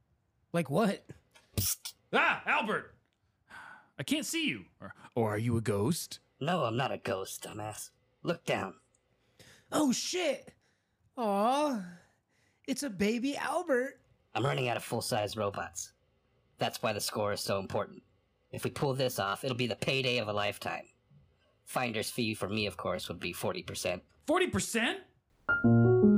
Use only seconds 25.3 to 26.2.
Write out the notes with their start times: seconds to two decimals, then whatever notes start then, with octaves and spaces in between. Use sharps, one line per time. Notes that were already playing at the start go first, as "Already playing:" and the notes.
25.49 F6
25.64 A#2
25.85 F#4
26.02 G#3